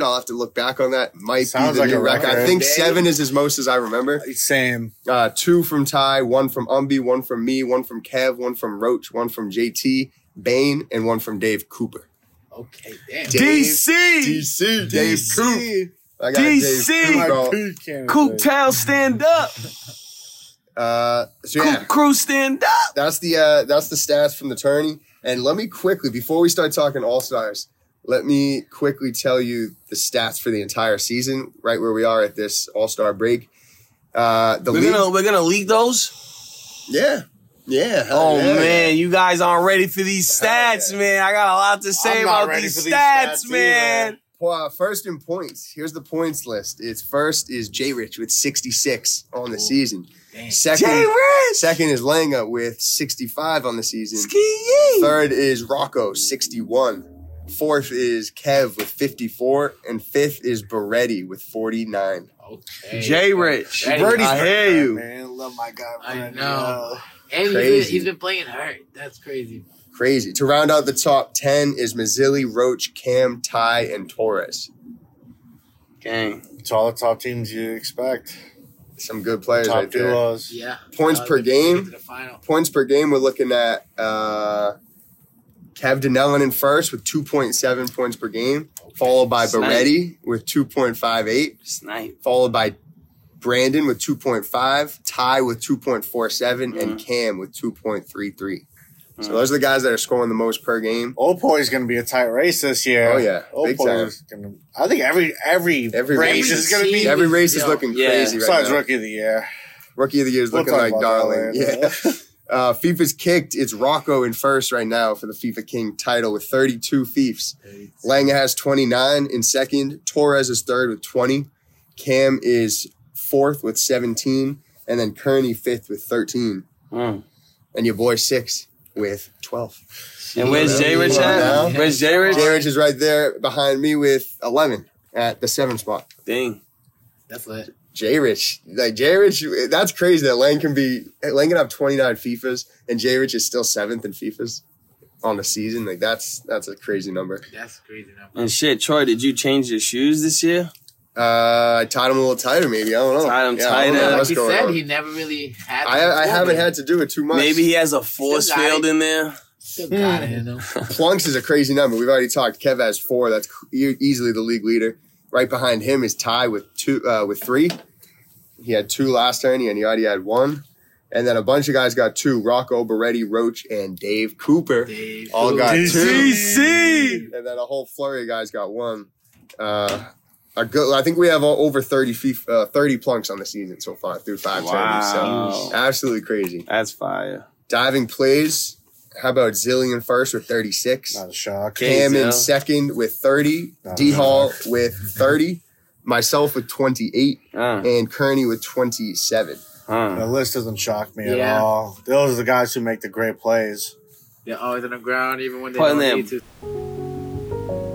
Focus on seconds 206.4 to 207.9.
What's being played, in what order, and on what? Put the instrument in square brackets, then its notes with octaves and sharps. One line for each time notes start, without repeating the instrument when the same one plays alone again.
[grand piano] F#1 G#4
F#4
F#1
C#3 F#4
F#2
G#1 G#4
G#1 A#4
F#3 C#5